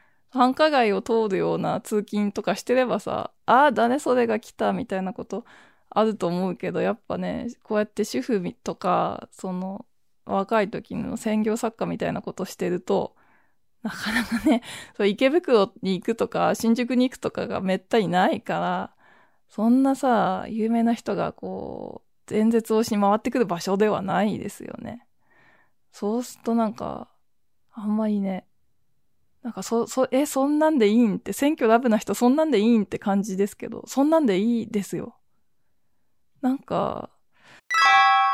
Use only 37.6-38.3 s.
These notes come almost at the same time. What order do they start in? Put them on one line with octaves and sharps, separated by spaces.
B6 E6 G#6 C#6 G5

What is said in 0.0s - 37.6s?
繁華街を通るような通勤とかしてればさ、ああ、誰それが来たみたいなことあると思うけど、やっぱね、こうやって主婦とか、その、若い時の専業作家みたいなことしてると、なかなかね、そう池袋に行くとか、新宿に行くとかがめったにないから、そんなさ、有名な人がこう、演説をし回ってくる場所ではないですよね。そうするとなんか、あんまりね、なんかそ、そ、え、そんなんでいいんって、選挙ラブな人そんなんでいいんって感じですけど、そんなんでいいですよ。なんか、